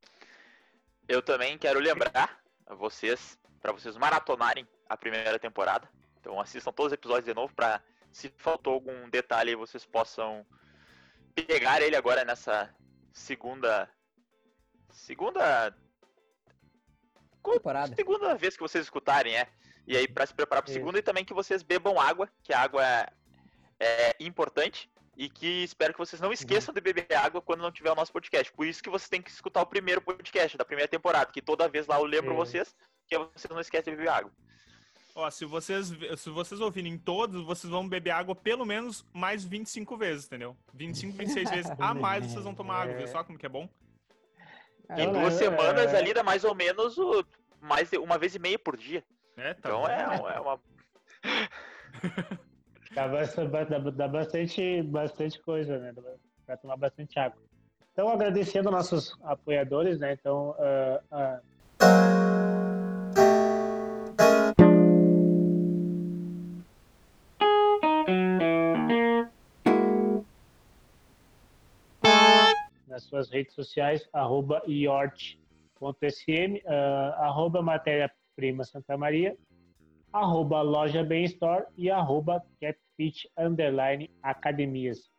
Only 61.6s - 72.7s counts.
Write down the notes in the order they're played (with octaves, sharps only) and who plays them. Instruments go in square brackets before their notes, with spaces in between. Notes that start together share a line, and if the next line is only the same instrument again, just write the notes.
[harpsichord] F#3 G#3 A#3 F#4 C5 C#5
B2 A3 G4
G#3 A3 C#4 G#4 A#4
[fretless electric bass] F3 G#3 D4
[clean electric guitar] G#4
D#4
F#3
E3
D#2
A#3
[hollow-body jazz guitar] G#3 A#3 E4 F#4
[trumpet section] G#3 A3 [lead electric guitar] A4 [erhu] G#5